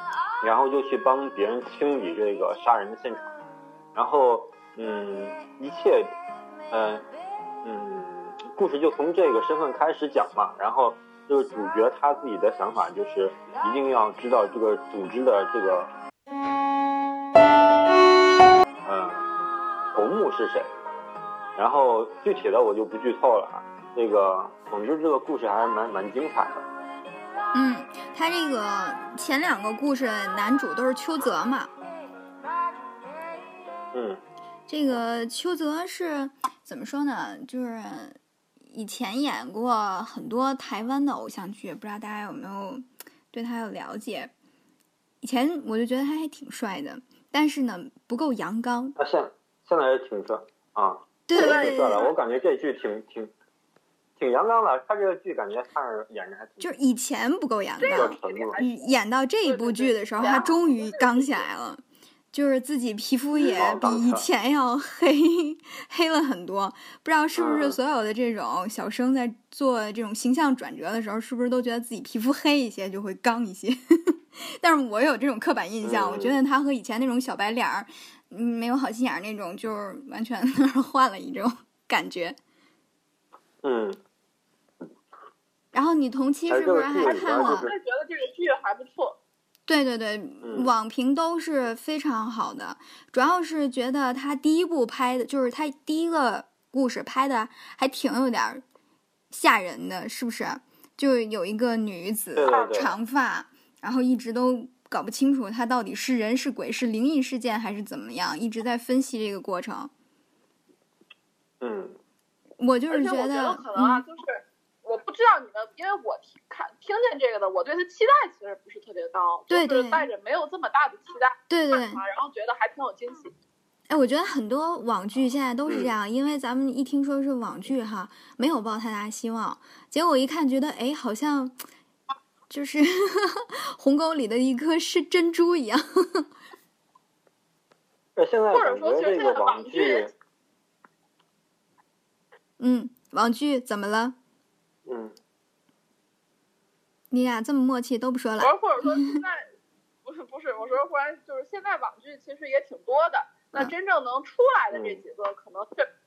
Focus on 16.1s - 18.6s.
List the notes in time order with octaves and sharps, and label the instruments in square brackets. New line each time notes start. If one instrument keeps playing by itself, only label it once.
[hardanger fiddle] C#4
[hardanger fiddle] D4 [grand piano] E5
[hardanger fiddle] F#4
[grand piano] F#5